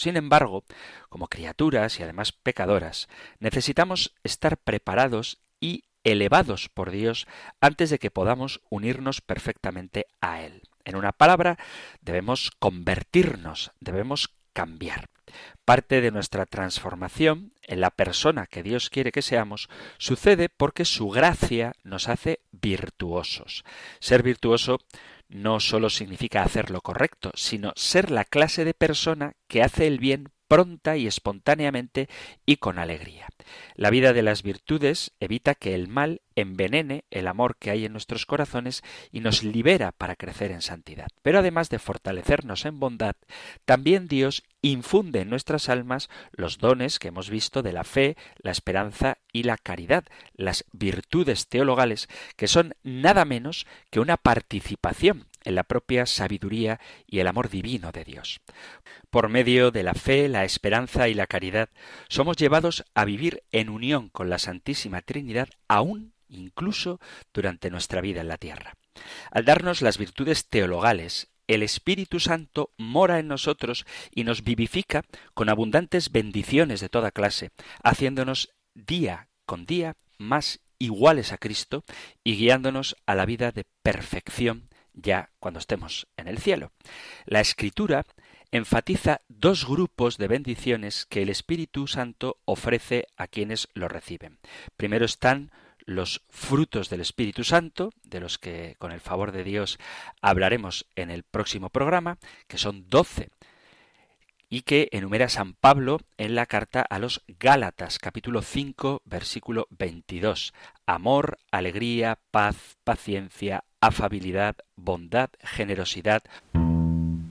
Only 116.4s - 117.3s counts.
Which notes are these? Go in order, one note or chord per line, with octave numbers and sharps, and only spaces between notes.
E2